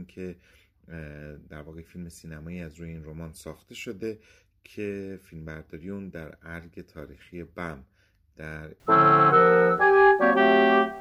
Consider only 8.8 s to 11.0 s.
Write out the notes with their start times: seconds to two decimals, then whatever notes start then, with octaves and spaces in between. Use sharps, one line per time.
8.88 A2 D3 F3 C4 C#4 E6
9.31 D#2 F3 A#4 F#5 E6
9.79 G4 G#5
10.19 F#3 A#3 C4 G4 C#5 D5
10.35 F#3 A3 C4 G4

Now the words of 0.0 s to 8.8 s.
که در واقع فیلم سینمایی از روی این رمان ساخته شده. که فیلمبرداری اون در ارگ تاریخی بم در